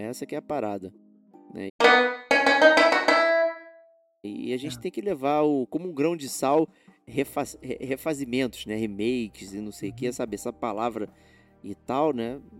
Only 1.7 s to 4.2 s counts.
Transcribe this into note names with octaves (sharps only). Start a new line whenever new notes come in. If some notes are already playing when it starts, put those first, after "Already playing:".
A#3
B3
C#4
C#4
D#4
E4
F#4
E4